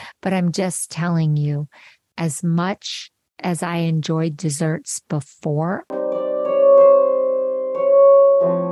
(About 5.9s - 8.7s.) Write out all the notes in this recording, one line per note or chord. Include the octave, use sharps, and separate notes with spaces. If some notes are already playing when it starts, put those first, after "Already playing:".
Already playing: G3 C4 D#4
D5
C#5
C5
C#5
F3 A3 C4 E4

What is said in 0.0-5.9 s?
but I'm just telling you, as much as I enjoyed desserts before